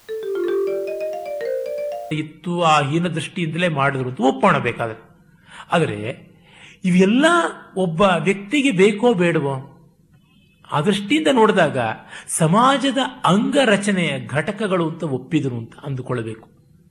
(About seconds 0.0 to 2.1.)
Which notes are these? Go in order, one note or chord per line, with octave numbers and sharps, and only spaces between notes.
A4
G4
F4
A4
G4
D5
D#5
D#5
F5
D5
A#4
C5
D5
D5
F5